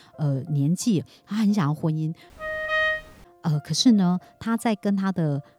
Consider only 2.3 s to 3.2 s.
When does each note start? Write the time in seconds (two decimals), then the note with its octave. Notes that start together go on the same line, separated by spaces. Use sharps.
2.40 D#5
2.68 D#5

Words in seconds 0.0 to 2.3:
呃年纪，他很想要婚姻，